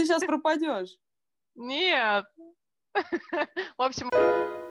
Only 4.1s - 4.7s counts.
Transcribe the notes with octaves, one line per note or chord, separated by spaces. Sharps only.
F4 G#4 B4 D#5